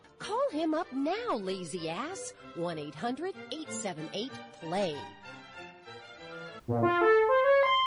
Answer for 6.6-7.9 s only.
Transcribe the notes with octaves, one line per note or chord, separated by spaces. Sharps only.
A#2
F4
A4
C5
C#5
C6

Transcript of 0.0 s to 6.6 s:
Call him up now, lazy ass. 1-800-878-PLAY.